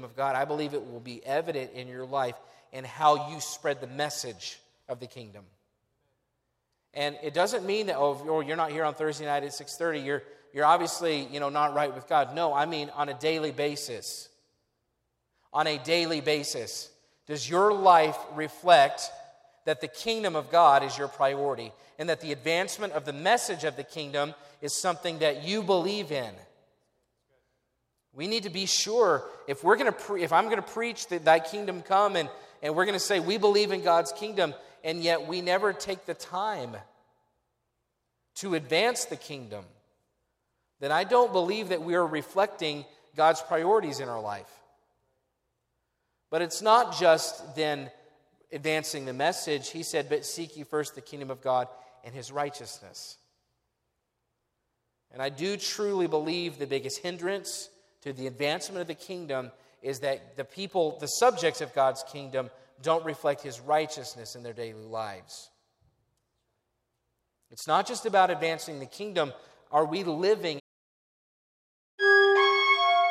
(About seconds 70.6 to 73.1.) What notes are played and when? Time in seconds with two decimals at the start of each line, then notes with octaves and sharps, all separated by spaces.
72.00 G4 G#6
72.36 C#6
72.77 F5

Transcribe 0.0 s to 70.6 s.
of God, I believe it will be evident in your life and how you spread the message of the kingdom. And it doesn't mean that, oh, you're not here on Thursday night at 6.30, you're, you're obviously, you know, not right with God. No, I mean on a daily basis. On a daily basis. Does your life reflect that the kingdom of God is your priority and that the advancement of the message of the kingdom is something that you believe in. We need to be sure if we're going to pre- if I'm going to preach that thy kingdom come and, and we're going to say we believe in God's kingdom and yet we never take the time to advance the kingdom, then I don't believe that we are reflecting God's priorities in our life. But it's not just then advancing the message, he said, But seek ye first the kingdom of God and his righteousness. And I do truly believe the biggest hindrance to the advancement of the kingdom is that the people, the subjects of God's kingdom, don't reflect his righteousness in their daily lives. It's not just about advancing the kingdom. Are we living